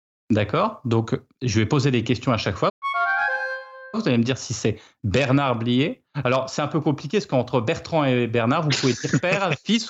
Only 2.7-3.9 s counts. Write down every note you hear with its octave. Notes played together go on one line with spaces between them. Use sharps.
C#6
F5
G5
G#5
C5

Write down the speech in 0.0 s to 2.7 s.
D'accord? Donc, je vais poser des questions à chaque fois.